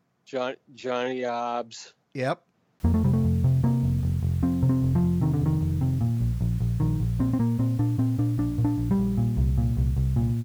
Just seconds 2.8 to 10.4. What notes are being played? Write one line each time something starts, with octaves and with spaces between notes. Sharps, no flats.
F2 A#3
A3
C3 G3
A3
F2
C3
C3 A#3
F1
F1
F1
F2 C4
C3
C4
F1
F3
F1
C3 D#3
D3
F1 D#3
F1
C3
A#2
A#1
A#1
A#1
A#1 D#3
A#1
A#2 C4
C4
A#2 A#3
A#2 C4
A#2 D4
A#2 C4
A#2 D4
A#1 D4
A#2
D4
A#1
G3
A#1
A#2
C2
A#2
C2
C2
A#2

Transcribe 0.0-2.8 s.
John, Johnny Obbs. Yep.